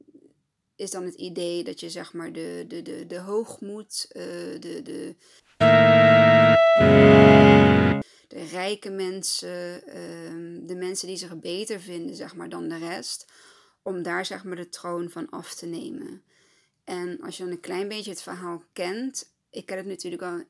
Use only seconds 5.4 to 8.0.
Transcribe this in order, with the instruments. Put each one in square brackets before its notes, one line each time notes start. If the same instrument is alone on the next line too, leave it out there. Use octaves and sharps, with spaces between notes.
[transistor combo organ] A2 D#3 A#3 [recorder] E5
[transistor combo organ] F#2 A#2 B3 [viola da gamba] C#3 G#3